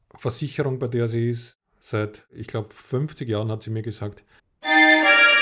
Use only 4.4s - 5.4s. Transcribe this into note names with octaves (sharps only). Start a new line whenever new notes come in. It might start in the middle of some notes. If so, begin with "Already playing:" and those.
D#4 G5 A6 C7
D5 F6 G#6 A#6 D7